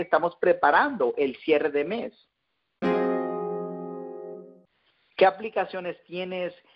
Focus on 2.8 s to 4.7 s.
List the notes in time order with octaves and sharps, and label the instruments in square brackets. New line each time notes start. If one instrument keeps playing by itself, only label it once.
[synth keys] F3 F#3 C4 G#4 D#5